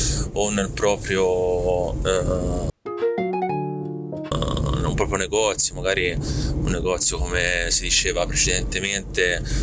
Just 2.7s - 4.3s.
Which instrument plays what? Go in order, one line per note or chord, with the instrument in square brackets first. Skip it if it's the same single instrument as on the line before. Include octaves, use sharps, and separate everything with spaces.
[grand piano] F4 [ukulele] G#4
[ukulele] A#4
[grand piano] F#3 [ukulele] F5
[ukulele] G#5
F#5
[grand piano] D3 [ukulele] G#5
[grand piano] F4
D#4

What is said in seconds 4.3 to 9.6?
un proprio negozio, magari un negozio come si diceva precedentemente